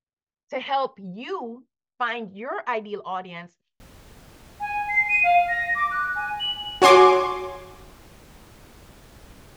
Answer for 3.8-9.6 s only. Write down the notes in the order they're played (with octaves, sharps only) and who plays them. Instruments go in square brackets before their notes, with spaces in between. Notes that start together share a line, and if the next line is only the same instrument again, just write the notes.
[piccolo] G#5
C7
D#7
F5
A#6
D6
F#6
G#5
F#7
[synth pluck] F#4 C#5 G#5 C6 D6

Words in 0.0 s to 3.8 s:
to help you find your ideal audience,